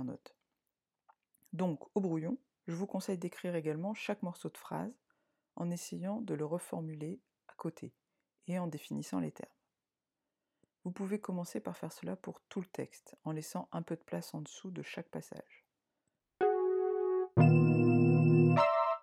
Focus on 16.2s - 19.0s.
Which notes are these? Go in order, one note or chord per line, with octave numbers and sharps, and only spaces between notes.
F#4 G#4
A#2 D#3 B3 F4 E7
D5 E5 A#5 C6 D6 E6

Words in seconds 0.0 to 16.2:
note. Donc, au brouillon, je vous conseille d'écrire également chaque morceau de phrase en essayant de le reformuler à côté et en définissant les termes. Vous pouvez commencer par faire cela pour tout le texte, en laissant un peu de place en dessous de chaque passage.